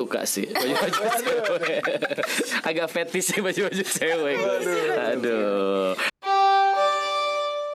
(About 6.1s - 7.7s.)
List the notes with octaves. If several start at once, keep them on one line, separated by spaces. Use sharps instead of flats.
G4
D5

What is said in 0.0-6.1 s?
suka sih baju-baju cewek. Agak fetish sih baju-baju cewek. Aduh.